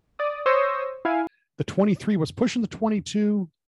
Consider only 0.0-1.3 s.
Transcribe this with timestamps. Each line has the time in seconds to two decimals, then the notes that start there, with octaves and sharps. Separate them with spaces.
0.19 D5 D#6
0.46 C5 C#5 C#6 D#6 E6 A#6
1.05 E4 F5 G#5